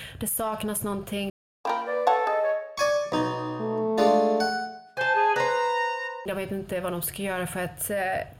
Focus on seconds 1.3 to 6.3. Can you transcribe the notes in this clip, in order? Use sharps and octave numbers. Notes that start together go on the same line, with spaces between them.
A#3 F4 A#4 G5 B5
B4 D5
A4 C#5 F#5 A5
G#4 D#5
C#5
D5 G#5 C#6
B1 D#4
A3
G#3 D4 F4
F#5
C5 G#5 A5
G#4
B4 C5 A#5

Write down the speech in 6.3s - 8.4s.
De vet inte vad de ska göra för att eh,